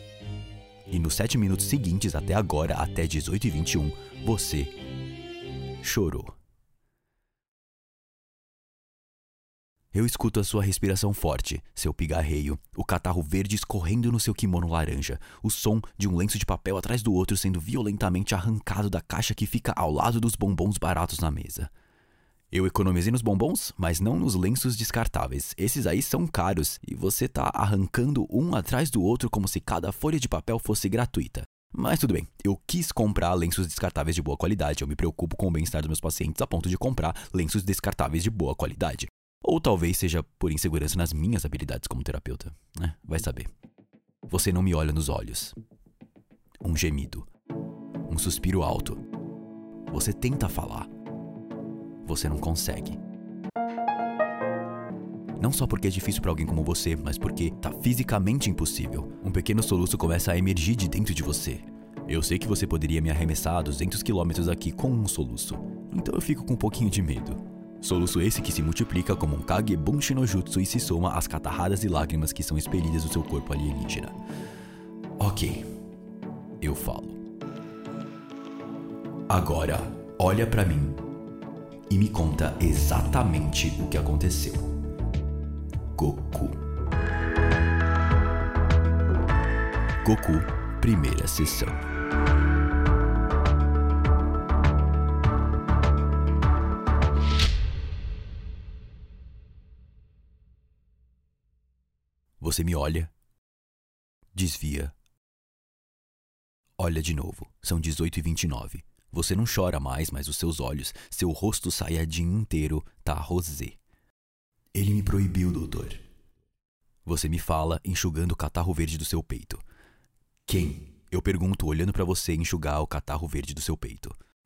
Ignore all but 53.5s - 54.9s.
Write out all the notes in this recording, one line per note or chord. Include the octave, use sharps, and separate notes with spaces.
A#3 F5
F5
G#5
A#3 F5
D#5
A#2 C5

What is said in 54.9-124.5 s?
Não só porque é difícil para alguém como você, mas porque tá fisicamente impossível. Um pequeno soluço começa a emergir de dentro de você. Eu sei que você poderia me arremessar a 200 quilômetros aqui com um soluço, então eu fico com um pouquinho de medo. Soluço esse que se multiplica como um Kagebunshi no Jutsu e se soma às catarradas e lágrimas que são expelidas do seu corpo alienígena. Ok, eu falo. Agora, olha para mim e me conta exatamente o que aconteceu. Goku. Goku, primeira sessão. Você me olha, desvia, olha de novo. São 18 e 29. Você não chora mais, mas os seus olhos, seu rosto saiyajin inteiro tá rosé. Ele me proibiu, doutor. Você me fala, enxugando o catarro verde do seu peito. Quem? Eu pergunto, olhando para você enxugar o catarro verde do seu peito.